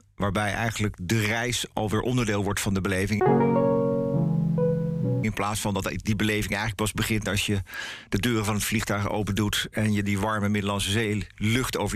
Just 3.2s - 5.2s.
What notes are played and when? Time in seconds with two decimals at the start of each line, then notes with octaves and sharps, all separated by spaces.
3.21 F#4
3.26 C#3 F#3 A#3 C#4 G#4
3.40 A#4
3.56 C#5
4.14 C#3 E3 G#3
4.58 B4
5.01 B2 F#3 C#4